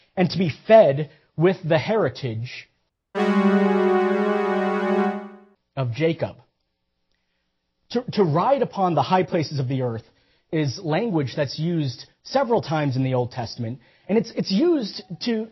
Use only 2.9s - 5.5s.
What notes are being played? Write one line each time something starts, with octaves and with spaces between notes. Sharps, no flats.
G3 G#3 F#4